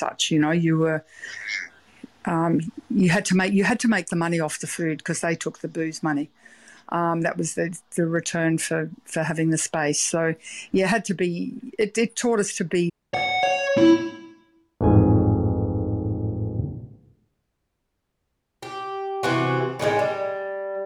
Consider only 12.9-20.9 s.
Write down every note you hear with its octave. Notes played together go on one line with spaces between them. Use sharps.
F#5
C#5
E4
A1 F2 G#2 G#5
G4
C3 E3 F#4
A2 D#3 E3 G#3
G3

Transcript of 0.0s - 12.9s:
such. You know, you were um, you had to make you had to make the money off the food because they took the booze money. Um, that was the, the return for, for having the space. So, yeah, had to be, it, it taught us to be